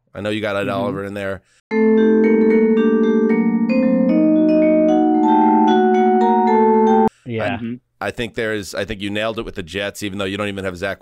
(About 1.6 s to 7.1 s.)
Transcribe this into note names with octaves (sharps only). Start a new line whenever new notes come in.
A3 C4 A4
D#4 G4
G3 A#3 A#4
A4
A3 A#3 A#4
D4 G4
A3 G4
F#3 A#3 A#4
F#3
C4 C5
F#3
A#3 D#4 D#5
F#4
D#4 D#5
A#3
D#4 F#4 F#5
A3
A5
G4 G5
A3
A#3 F#4 F#5
A#3 F#4 F#5
F#4 A#4 A#5
A3 A4 A5
A3
G4 G5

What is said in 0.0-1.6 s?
I know you got Ed Mhm. Oliver in there.